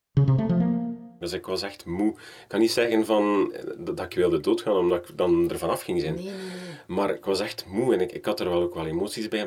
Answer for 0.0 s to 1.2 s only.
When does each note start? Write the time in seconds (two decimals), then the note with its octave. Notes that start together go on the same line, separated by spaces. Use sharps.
0.17 C#3
0.28 C3
0.38 A3
0.49 F3
0.60 A#3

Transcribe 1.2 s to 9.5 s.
Dus ik was echt moe. Ik kan niet zeggen van, dat ik wilde doodgaan omdat ik dan er vanaf ging zijn. Nee, nee, nee. Maar ik was echt moe en ik, ik had er wel ook wel emoties bij.